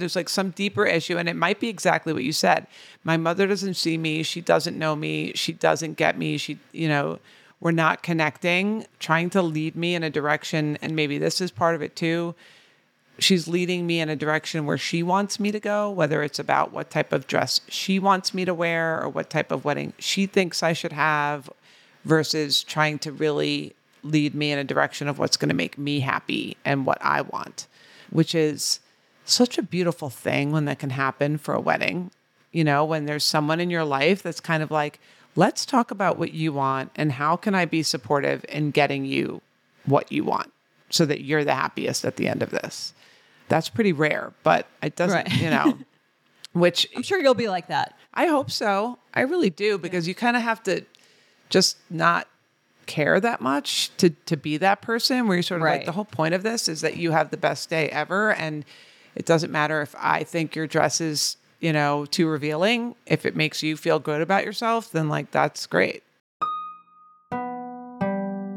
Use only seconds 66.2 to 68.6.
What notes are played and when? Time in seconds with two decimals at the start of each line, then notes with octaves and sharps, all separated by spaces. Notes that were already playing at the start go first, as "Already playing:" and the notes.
66.42 D#6
67.32 B3
68.01 G3